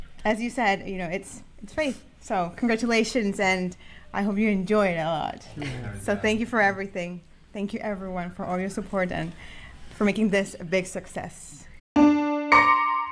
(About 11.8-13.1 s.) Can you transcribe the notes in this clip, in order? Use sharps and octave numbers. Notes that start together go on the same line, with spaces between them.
D4
A#5 C6 D6 A#6 C#7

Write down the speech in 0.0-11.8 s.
as you said, you know, it's it's faith. So congratulations, and I hope you enjoy it a lot. So thank you for everything. Thank you everyone for all your support and for making this a big success.